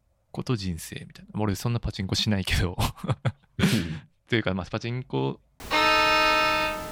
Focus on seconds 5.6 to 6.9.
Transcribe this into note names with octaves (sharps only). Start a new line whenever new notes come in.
D#4 A4